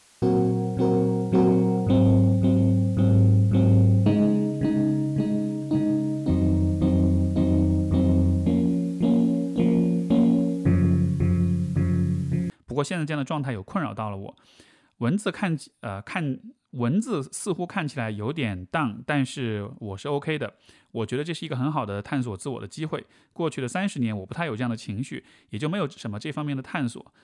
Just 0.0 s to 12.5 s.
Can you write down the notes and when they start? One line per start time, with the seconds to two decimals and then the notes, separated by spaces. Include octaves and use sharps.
0.22 A#2 F#3 C4 F#4 A#4
0.77 A#2 F#3 C4 F#4 A#4
1.32 A#2 F#3 C4 F#4 A#4
1.86 G#2 F#3 C4
2.41 G#2 F#3 C4
2.97 G#2 F#3 C4
3.51 G#2 F#3 C4
4.06 C#3 G#3 D#4
4.61 C#3 G#3 D#4
5.16 C#3 G#3 D#4
5.71 C#3 G#3 D#4
6.26 F2 D#3 F#3 C4 D#4
6.81 F2 D#3 F#3 C4 D#4
7.36 F2 D#3 F#3 C4 D#4
7.91 F2 D#3 F#3 C4 D#4
8.46 F3 A#3 C#4
9.01 F3 A#3 C#4
9.56 F3 A#3 C#4
10.10 F3 A#3 C#4
10.65 F#2 C#3 F3
11.20 F#2 C#3 F3
11.76 F#2 C#3 F3
12.32 C#3 F3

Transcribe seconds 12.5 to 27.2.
不过现在这样的状态有困扰到了我。文字看，呃，看。文字似乎看起来有点荡，但是我是 OK 的。我觉得这是一个很好的探索自我的机会。过去的三十年，我不太有这样的情绪，也就没有什么这方面的探索。